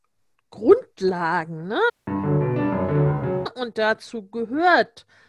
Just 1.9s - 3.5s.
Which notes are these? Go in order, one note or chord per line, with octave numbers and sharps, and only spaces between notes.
G2
D3 F#3
B2
G3 D4
F#2
D3 F#3
C#2
C#3 F#3